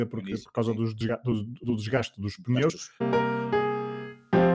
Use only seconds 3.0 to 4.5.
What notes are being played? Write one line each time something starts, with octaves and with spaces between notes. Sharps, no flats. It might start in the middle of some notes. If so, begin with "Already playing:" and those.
Already playing: C3 G3 A#3
A#4
G#4
F3 C4 F4 G4